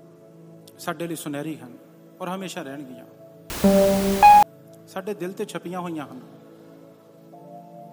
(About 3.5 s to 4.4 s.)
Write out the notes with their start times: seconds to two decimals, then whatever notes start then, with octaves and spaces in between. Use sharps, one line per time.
3.64 G3
4.23 G#5